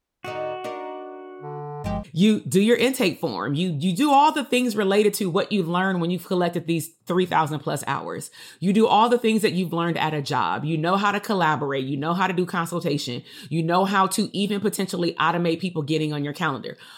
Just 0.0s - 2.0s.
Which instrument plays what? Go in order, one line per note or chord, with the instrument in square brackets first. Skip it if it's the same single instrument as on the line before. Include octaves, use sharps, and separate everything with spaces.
[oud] G#2 D3 D#4 [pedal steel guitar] F#4
[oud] D4 D#4 A#4
[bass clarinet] D3
[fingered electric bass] G1 F3 [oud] G2 G4 [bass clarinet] G#3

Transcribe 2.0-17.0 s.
You do your intake form. You you do all the things related to what you've learned when you've collected these 3000 plus hours. You do all the things that you've learned at a job. You know how to collaborate, you know how to do consultation, you know how to even potentially automate people getting on your calendar.